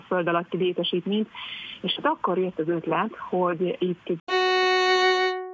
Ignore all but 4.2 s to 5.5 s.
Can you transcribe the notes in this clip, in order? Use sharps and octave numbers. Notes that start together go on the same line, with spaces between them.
F#4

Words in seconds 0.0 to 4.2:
a föld alatti létesítményt, és hát akkor jött az ötlet, hogy itt